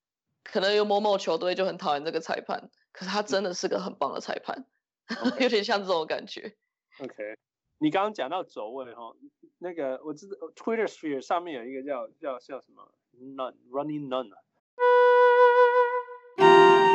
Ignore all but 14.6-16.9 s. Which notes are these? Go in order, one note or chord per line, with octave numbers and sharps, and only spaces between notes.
B4
F4 G4 A#5